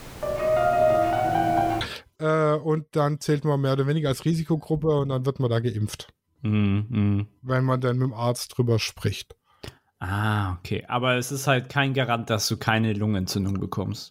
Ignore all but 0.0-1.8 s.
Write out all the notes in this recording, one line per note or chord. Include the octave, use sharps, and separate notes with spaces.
B2 D5
D#5
F5
D#5
A2 F5
F#5
E3
G5
A2 G5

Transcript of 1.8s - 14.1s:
Äh, und dann zählt man mehr oder weniger als Risikogruppe und dann wird man da geimpft. Mm, mm. Wenn man dann mit dem Arzt drüber spricht. Ah, okay. Aber es ist halt kein Garant, dass du keine Lungenentzündung bekommst.